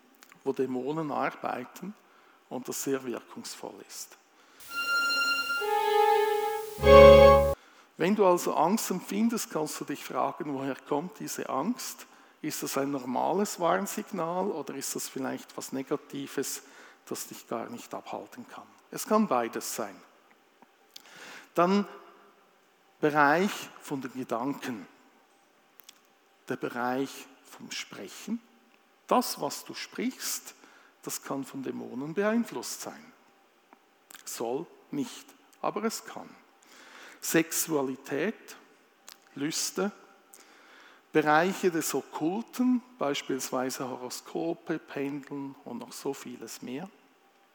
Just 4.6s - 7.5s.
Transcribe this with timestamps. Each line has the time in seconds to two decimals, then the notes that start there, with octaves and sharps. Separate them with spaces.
4.74 F6
5.62 G#4 A4
6.81 D2 G#4 C5 C#5 C#6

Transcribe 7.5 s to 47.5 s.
Wenn du also Angst empfindest, kannst du dich fragen, woher kommt diese Angst? Ist das ein normales Warnsignal oder ist das vielleicht was Negatives, das dich gar nicht abhalten kann? Es kann beides sein. Dann Bereich von den Gedanken, der Bereich vom Sprechen. Das, was du sprichst, das kann von Dämonen beeinflusst sein. Soll nicht, aber es kann. Sexualität, Lüste, Bereiche des Okkulten, beispielsweise Horoskope, Pendeln und noch so vieles mehr.